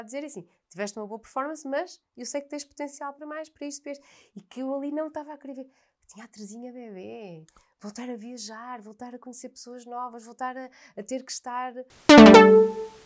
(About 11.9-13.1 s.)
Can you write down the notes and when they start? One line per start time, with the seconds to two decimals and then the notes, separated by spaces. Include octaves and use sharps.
12.09 D4
12.18 A3
12.26 G3
12.34 A4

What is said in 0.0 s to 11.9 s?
dizer é assim: tiveste uma boa performance, mas eu sei que tens potencial para mais, para isto, para isto. E que eu ali não estava a querer ver. Tinha a Terezinha bebê, voltar a viajar, voltar a conhecer pessoas novas, voltar a, a ter que estar